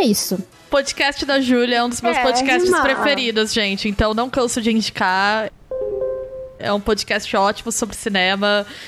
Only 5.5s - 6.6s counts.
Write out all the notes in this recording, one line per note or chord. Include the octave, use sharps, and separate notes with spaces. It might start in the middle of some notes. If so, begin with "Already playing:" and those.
C5
G#4
G4
C5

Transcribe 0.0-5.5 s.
é isso. Podcast da Júlia é um dos meus É, podcasts animal. preferidos, gente. Então não canso de indicar.